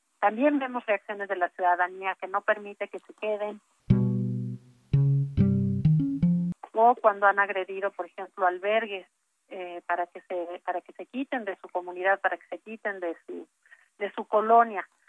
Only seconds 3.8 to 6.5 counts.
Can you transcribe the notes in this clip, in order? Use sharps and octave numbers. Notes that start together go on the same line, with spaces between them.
B2 G3
C#3
G2 C3 G3
D#3
C#4
F3